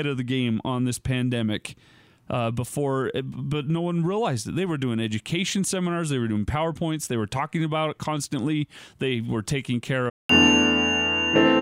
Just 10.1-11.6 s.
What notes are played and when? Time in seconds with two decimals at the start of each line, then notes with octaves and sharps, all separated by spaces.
10.29 E2 D3 A3 F7
11.33 E3 A3 C4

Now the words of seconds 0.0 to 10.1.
of the game on this pandemic uh, before, but no one realized it. They were doing education seminars, they were doing PowerPoints, they were talking about it constantly. They were taking care